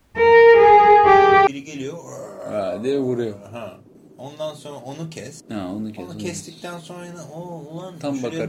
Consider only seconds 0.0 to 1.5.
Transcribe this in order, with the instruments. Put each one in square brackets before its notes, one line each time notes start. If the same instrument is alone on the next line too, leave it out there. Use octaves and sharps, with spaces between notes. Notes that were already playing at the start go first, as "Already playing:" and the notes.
[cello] A#4
G#4
G4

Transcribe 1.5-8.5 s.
biri geliyor. Ha, diye vuruyor. Ha. Ondan sonra onu kes. Ha, onu kes. Onu kestikten sonra yine o ulan Tam şuraya